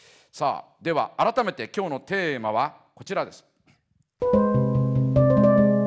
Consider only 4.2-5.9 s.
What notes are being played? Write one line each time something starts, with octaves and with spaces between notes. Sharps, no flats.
B4
G#3 C5
C3
C3
C3
C3 D5
C5
G#3
D5
G#3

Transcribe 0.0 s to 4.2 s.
さあでは改めて今日のテーマはこちらです。